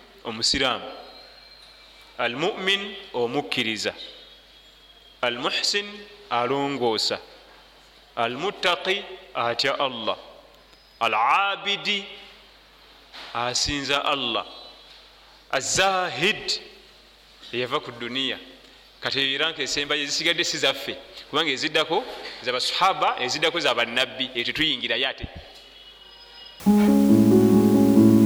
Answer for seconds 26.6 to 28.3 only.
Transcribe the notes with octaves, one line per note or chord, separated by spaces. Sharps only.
G#3
C#4
A2
F#4
G#3
C#4
A2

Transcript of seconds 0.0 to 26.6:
omusiraamu al mumin omukkiriza. Al muhsin alongoosa al muttaqi atya allah. Al abidi asinza allah azahid eyava ku duniya. Kati ebiranka esembayo ezisigadde si zaffe kubanga eziddako zabasahaba eziddako zabannabbi eyo tetuyingirayo ate.